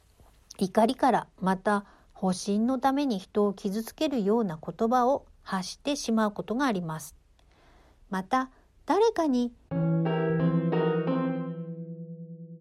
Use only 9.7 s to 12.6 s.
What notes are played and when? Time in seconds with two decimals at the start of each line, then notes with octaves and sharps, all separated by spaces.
9.71 E3 C#4
10.05 E4 G4 A#4
10.30 E3
10.39 F3 C4
10.72 D#4 F#4 A#4
11.07 C4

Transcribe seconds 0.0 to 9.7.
怒りからまた保身のために人を傷つけるような言葉を発してしまうことがあります。また、誰かに